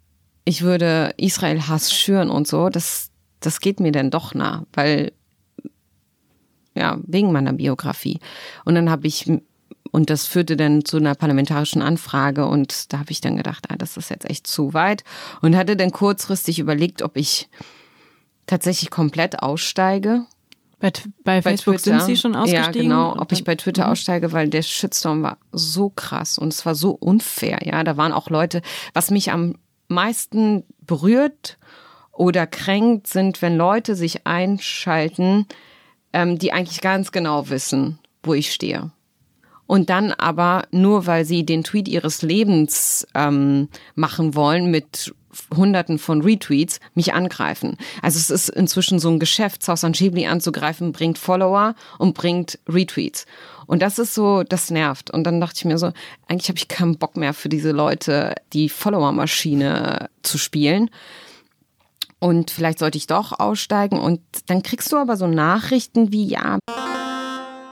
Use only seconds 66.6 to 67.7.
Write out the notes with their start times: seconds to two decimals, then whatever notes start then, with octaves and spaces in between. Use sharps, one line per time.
66.68 A#3
66.77 C4
66.86 F4
66.95 C4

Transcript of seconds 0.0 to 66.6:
ich würde Israel Hass schüren und so, das das geht mir dann doch nah, weil ja, wegen meiner Biografie. Und dann habe ich und das führte dann zu einer parlamentarischen Anfrage und da habe ich dann gedacht, ah, das ist jetzt echt zu weit und hatte dann kurzfristig überlegt, ob ich tatsächlich komplett aussteige. Bei, bei, bei Facebook Twitter. sind Sie schon ausgestiegen? Ja, genau, ob ich bei Twitter mhm. aussteige, weil der Shitstorm war so krass und es war so unfair, ja, da waren auch Leute, was mich am meisten berührt oder kränkt sind, wenn Leute sich einschalten, ähm, die eigentlich ganz genau wissen, wo ich stehe. Und dann aber nur, weil sie den Tweet ihres Lebens ähm, machen wollen mit Hunderten von Retweets, mich angreifen. Also es ist inzwischen so ein Geschäft, Sausan Schibli anzugreifen, bringt Follower und bringt Retweets. Und das ist so, das nervt. Und dann dachte ich mir so, eigentlich habe ich keinen Bock mehr für diese Leute, die Follower-Maschine zu spielen und vielleicht sollte ich doch aussteigen und dann kriegst du aber so Nachrichten wie, ja,